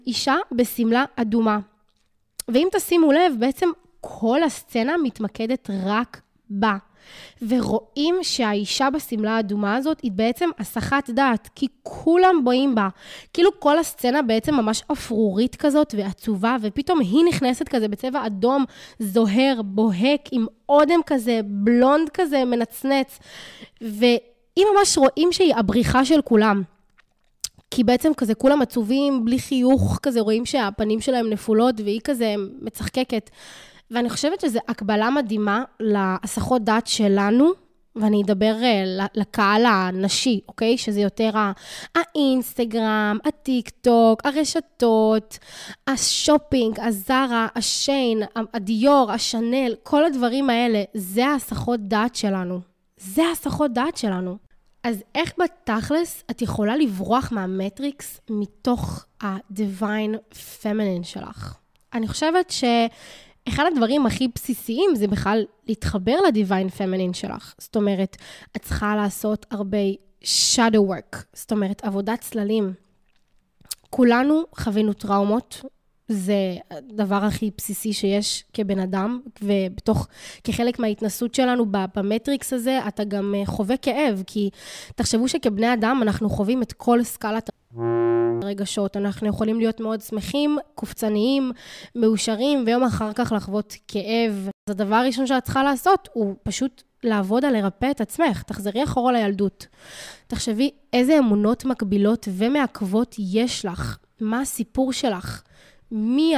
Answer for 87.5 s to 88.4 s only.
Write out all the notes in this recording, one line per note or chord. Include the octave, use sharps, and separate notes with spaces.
A#2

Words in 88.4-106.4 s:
הרגשות. אנחנו יכולים להיות מאוד שמחים, קופצניים, מאושרים, ויום אחר כך לחוות כאב. אז הדבר הראשון שאת צריכה לעשות הוא פשוט לעבוד על לרפא את עצמך. תחזרי אחורה לילדות. תחשבי איזה אמונות מקבילות ומעכבות יש לך. מה הסיפור שלך? מי